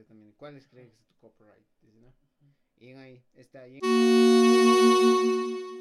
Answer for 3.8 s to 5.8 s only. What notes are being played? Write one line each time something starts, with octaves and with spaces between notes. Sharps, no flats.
A#3 F#4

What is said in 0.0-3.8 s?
también. ¿Cuáles crees que es tu copyright? Dice, ¿no? Y en ahí está, y